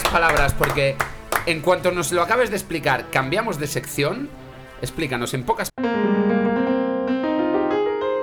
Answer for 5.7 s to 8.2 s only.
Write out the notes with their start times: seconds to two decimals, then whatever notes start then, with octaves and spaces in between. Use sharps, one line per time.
5.78 C4
5.83 A#3
5.94 G#3
6.03 G3
6.14 G#3
6.29 A#3
6.45 A#3
6.56 C4
6.67 C4
7.07 C4
7.23 D#4
7.39 F4
7.54 G4
7.71 G#4
7.86 A#4
8.01 C5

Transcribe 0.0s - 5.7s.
palabras, porque en cuanto nos lo acabes de explicar, cambiamos de sección. Explícanos en pocas